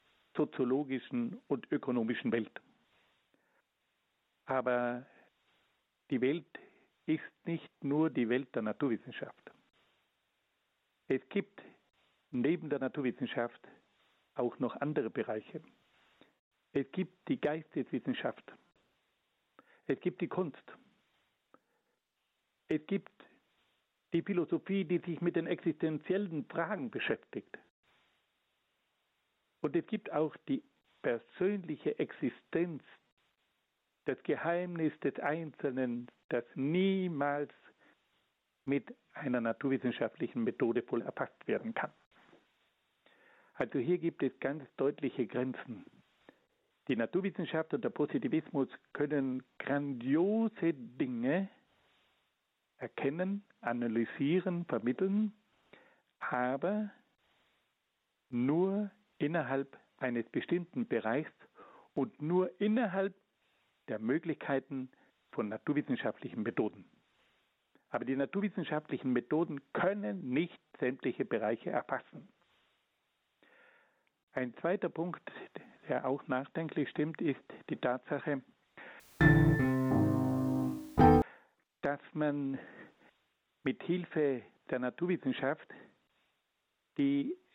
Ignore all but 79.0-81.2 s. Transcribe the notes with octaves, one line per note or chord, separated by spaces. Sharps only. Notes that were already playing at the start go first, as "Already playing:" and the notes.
A#1 D3 E3 A6
C3
G#1
E1 D#3 B3 A4 G5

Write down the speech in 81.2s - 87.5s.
dass man mit Hilfe der Naturwissenschaft die